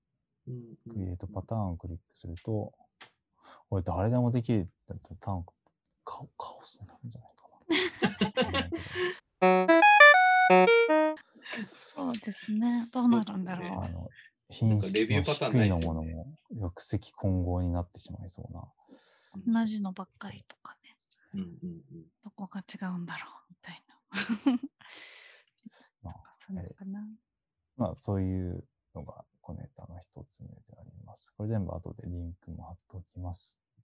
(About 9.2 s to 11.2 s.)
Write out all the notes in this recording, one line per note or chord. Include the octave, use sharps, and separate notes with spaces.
F#3
E4
G#5
D5
F#5
F#3
A#4
D#4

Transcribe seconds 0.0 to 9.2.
うんクリエイトパターンをクリックすると、俺誰でもできるって言ったら多分カオカオスになるんじゃないかな。